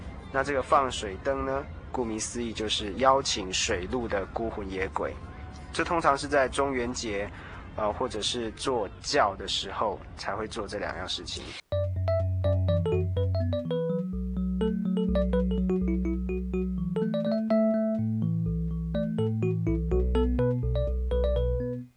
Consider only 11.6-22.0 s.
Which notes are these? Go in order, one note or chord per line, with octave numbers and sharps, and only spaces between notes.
F#2 D5
F#2
E5
F#2
F#2 D5
E3 D5
A4
F#2 F#4
F#2 B4
E5
B3
D5
E3
B4
F#3
B1
F#3
A3 A4
F#3
A4
B1
D5
F#3 B4
A4
F#3
F#4
B1
E4
F#3 E4
B1 F#4
F#3 F#4
E3
A4
A3
D5
A3 D5
E5
A3 E5
A3
A2
E3
B1
E3
A3 D5
A2 A4
E3 F#4
B1 E4
B1 F#4
B3 A4
B2 B4
B1
D5
B1
B1 B4
D5
B2 B4
B3